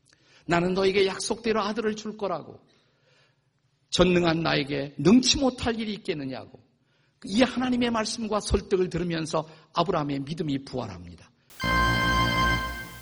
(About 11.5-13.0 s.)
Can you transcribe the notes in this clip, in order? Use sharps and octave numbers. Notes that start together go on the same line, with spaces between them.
A#1 C6 G6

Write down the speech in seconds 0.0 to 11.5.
나는 너에게 약속대로 아들을 줄 거라고. 전능한 나에게 능치 못할 일이 있겠느냐고. 이 하나님의 말씀과 설득을 들으면서 아브라함의 믿음이 부활합니다.